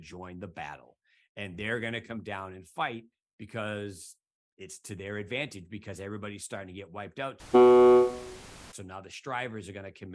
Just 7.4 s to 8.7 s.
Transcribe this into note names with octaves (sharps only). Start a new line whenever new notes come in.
B2